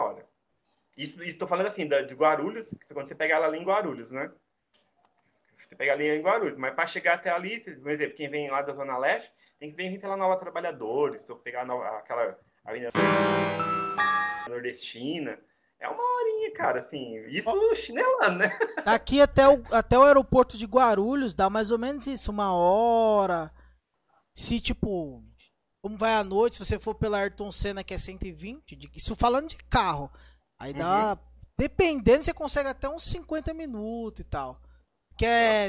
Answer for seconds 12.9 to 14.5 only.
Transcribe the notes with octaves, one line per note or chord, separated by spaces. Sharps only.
G#2 E3 G3
E6
G#5 D6 G#6 A#6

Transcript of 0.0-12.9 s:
hora. Isso estou falando assim, da, de Guarulhos, quando você pega ela ali em Guarulhos, né? Você pega ali em Guarulhos, mas para chegar até ali, por exemplo, quem vem lá da Zona Leste, tem que vir pela Nova Trabalhadores, eu pegar a nova- aquela Avenida